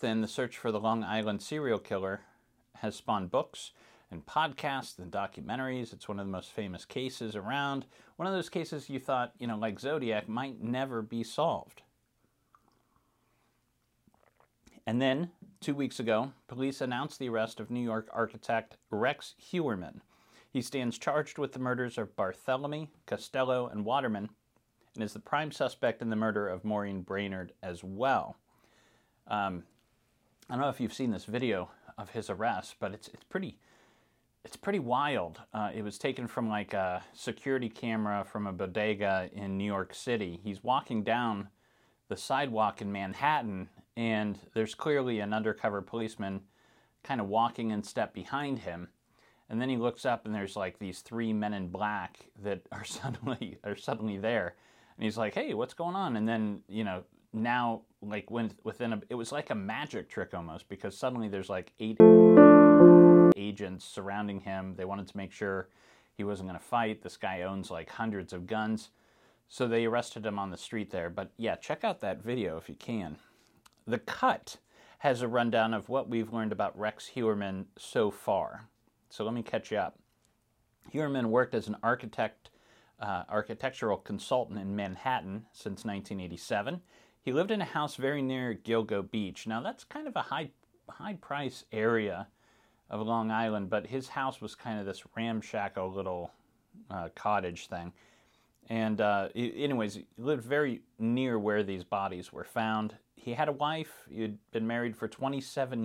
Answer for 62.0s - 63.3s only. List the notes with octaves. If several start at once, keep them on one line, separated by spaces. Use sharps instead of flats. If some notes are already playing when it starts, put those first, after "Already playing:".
Already playing: F3 A3
D4
F3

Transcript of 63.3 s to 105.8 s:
agents surrounding him. They wanted to make sure he wasn't going to fight. This guy owns like hundreds of guns. So they arrested him on the street there. But yeah check out that video if you can. The cut has a rundown of what we've learned about rex heuermann so far. So let me catch you up. Heuermann worked as an architect uh, architectural consultant in manhattan since 1987 he lived in a house very near Gilgo Beach. Now that's kind of a high high price area of Long Island, but his house was kind of this ramshackle little uh, cottage thing. And uh, anyways, he lived very near where these bodies were found. He had a wife. He had been married for 27